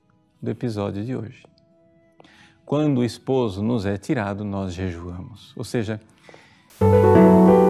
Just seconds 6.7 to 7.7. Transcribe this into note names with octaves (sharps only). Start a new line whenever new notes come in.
G2 A4
B4
F#4 A4
F#3 B3 E4
G4 B4